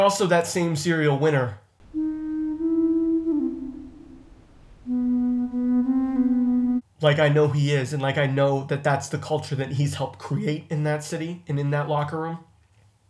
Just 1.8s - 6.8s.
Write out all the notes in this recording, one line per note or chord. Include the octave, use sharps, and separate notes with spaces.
D#4
E4
E4
D4
C4
B3
B3
C4
B3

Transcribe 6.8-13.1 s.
like I know he is, and like I know that that's the culture that he's helped create in that city and in that locker room.